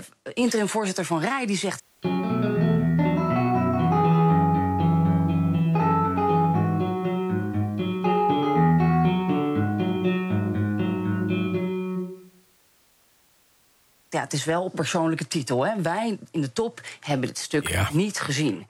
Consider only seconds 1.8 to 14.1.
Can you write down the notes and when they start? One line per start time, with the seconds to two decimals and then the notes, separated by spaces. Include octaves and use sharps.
2.05 F#3 C#4
2.23 A3
2.30 B2
2.42 G#3
2.55 E2
2.61 A3
2.80 E2
2.99 D4
3.05 F#3
3.17 E4
3.30 B2
3.36 F#4
3.54 F#2 E4
3.73 F#4
3.79 E3
3.92 G#4
4.05 E3
4.12 G#4
4.30 F#2
4.55 F#2
4.80 E3
5.05 F#2
5.29 E3
5.54 E3
5.75 G#4
5.80 F#2 A4
6.05 F#2
6.18 G#4
6.29 E3
6.54 G#2 F#4
6.80 F#3
7.05 F#3
7.30 G#2
7.54 G#2
7.79 F#3
8.04 F#3 G#4
8.30 D3
8.43 G#4
8.56 E2
8.80 E2 F#4
9.05 F#3
9.29 D3
9.56 G#2
9.80 F#3
10.05 F#3
10.30 G#2
10.55 G#2
10.79 F#3
11.06 G#2
11.30 F#3
11.54 F#3